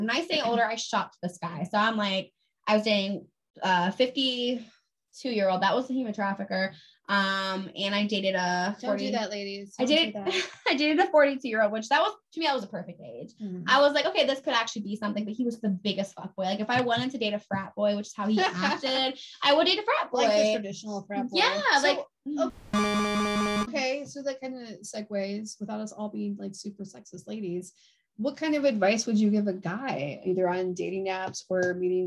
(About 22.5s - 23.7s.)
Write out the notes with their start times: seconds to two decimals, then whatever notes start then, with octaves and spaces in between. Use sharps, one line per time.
22.73 G#3 D6